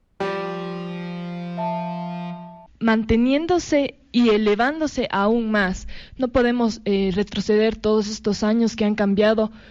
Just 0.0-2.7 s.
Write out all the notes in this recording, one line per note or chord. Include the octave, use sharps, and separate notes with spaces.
F3 G3
E5 A5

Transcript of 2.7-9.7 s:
manteniéndose y elevándose aún más. No podemos eh, retroceder todos estos años que han cambiado